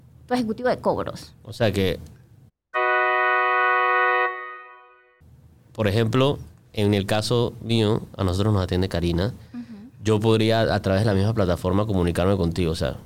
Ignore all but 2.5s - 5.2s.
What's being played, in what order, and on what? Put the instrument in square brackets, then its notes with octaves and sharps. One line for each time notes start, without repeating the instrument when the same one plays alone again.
[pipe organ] F#4 B4 D#5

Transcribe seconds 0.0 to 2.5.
tu ejecutivo de cobros. O sea que,